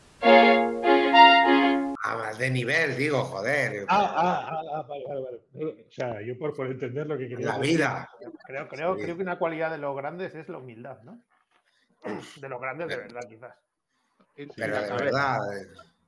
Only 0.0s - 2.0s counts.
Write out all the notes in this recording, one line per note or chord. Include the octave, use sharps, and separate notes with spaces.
A#3 F4 G#4 C#5 F5
C#4 F4 G#4
F5 A#5
C#4 F4 G#4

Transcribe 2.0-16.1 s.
A más de nivel, digo, joder. Ah, ah, ah, ah, vale, vale, vale. O sea, yo por, por entender lo que quería la decir. vida. creo, creo, Sí. creo que una cualidad de los grandes es la humildad, ¿no? De los grandes de verdad, quizás. Pero de verdad. eh,